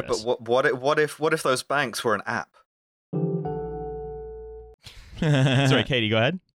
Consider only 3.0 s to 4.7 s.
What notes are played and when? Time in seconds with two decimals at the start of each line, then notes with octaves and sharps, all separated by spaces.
3.13 D3 E3 F3 G4
3.45 A#1 A4 F#5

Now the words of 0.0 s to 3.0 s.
Yeah, but what what if, what if what if those banks were an app?